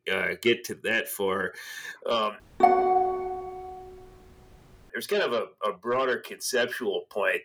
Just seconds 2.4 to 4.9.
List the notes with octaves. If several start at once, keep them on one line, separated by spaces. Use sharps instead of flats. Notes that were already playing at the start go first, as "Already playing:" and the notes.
F#4 F#5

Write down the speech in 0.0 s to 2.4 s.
uh, get to that far, um,